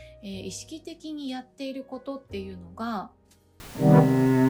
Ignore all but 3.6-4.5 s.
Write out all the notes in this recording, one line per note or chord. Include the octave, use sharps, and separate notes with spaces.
C3 D#3 G3 B3